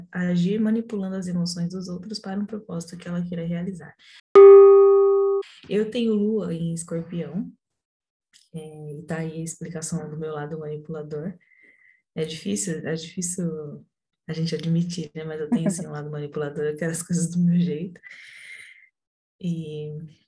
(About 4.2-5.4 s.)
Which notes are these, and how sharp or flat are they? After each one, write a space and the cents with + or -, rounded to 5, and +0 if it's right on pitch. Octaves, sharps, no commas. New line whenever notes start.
G4 +15 D#6 -10